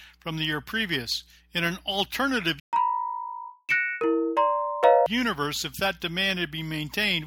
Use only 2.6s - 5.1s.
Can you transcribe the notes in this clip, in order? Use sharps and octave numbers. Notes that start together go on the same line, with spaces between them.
A#5 B5
F#6 A#6 C#7 D7 E7
E4 A#4
D5 A#5 C6
B4 C#5 D#5 F5 A#5